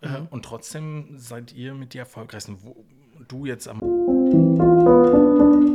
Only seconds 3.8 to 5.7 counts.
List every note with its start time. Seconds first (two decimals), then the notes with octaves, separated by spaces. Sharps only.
3.82 F4
4.08 C4
4.33 E3
4.60 F4
4.86 B3
5.13 D4
5.39 D4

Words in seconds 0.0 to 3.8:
äh, mhm. äh, und trotzdem seid ihr mit die erfolgreichsten. Wo, du jetzt am